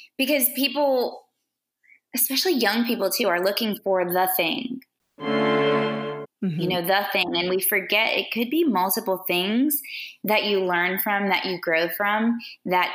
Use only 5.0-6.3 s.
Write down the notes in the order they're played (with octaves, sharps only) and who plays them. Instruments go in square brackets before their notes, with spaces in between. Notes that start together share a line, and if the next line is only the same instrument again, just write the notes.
[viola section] D3 A3 C#4 F4 C6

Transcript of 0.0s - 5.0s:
because people, especially young people too, are looking for the thing.